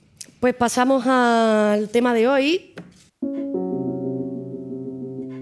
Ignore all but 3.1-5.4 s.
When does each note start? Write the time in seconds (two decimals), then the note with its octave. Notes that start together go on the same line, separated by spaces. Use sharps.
3.22 C#4
3.37 C#4
3.54 F#3
3.71 C3
3.87 C#4
4.03 C3
4.20 C3
4.36 C3
4.52 C3
4.69 C3
4.85 C3
5.02 C3
5.18 C3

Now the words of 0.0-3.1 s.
pues pasamos al tema de hoy,